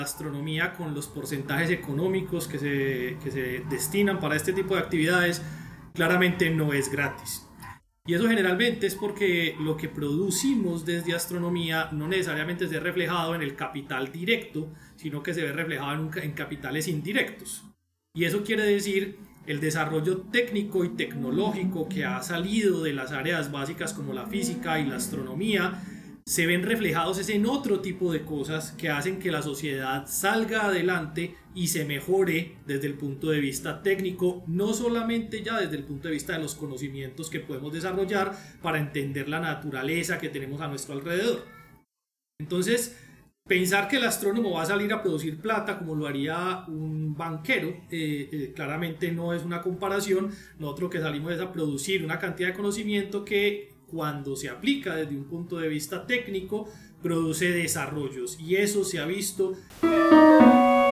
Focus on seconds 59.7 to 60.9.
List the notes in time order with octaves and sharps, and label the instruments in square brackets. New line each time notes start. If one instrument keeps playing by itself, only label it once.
[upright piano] E4
[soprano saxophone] D#5
D5
[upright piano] D#4
[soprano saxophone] C5
[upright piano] B3 [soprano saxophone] C#5